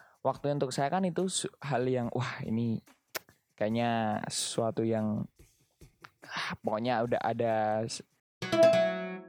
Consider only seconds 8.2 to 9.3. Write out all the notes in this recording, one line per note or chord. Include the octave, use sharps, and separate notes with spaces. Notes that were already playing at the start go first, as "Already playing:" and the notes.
F#3
E4
C4
F#3